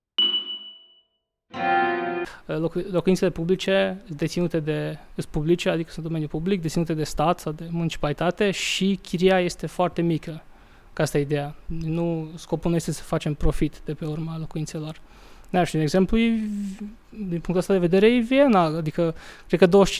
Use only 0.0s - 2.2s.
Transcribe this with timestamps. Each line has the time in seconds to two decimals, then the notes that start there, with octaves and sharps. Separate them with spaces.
0.18 F#7
1.54 F3 F#3 B3 C4 F4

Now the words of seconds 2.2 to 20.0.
Uh, locu- locuințele publice deținute de publice, adică sunt domeniul public, deținute de stat sau de municipalitate și chiria este foarte mică. Ca asta e ideea. Nu, scopul nu este să facem profit de pe urma locuințelor. Da, și un exemplu, e, din punctul ăsta de vedere, e Viena. Adică, cred că